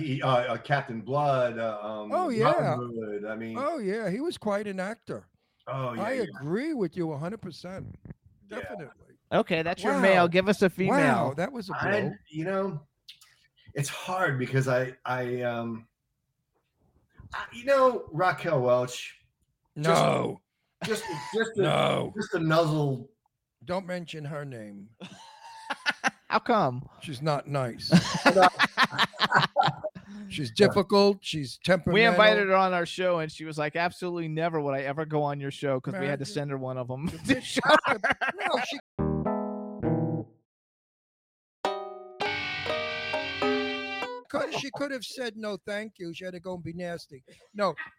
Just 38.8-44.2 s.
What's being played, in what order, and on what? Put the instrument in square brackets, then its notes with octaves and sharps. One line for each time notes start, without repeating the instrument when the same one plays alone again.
[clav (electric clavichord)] D#2 G3
G#3 B3 E5 A5
A#2 D#3 E3
[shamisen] G3 [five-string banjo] F#4 D#5
[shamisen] D4 G#4 [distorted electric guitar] G4 F#5 [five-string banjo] G5
[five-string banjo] A#3 D#5
[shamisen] C#4 D#4
[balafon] C4 G#4 [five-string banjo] D5
[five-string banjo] B4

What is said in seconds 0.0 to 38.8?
He uh, uh Captain Blood. Uh, um, Oh, yeah. Robin I mean, Oh yeah, he was quite an actor. oh yeah. I yeah, agree with you 100%. yeah. Definitely. Okay, that's your male. Give us a female. Wow, that was a blow. I, you know, it's hard because I, I, um, I, you know, Raquel Welch, no, just, just, a, no. just a nuzzle. Don't mention her name. How come? She's not nice. she's difficult. She's temperamental. We invited her on our show, and she was like, "Absolutely never would I ever go on your show because we had to send her one of them." no, she